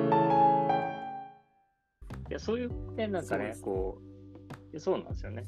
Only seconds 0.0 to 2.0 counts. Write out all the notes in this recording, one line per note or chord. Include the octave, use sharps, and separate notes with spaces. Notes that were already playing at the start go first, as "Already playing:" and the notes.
Already playing: C#3 E3 A3
A5
G#5
G5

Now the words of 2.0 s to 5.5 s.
や、そういう点なんかねこう、いやそうなんですよね。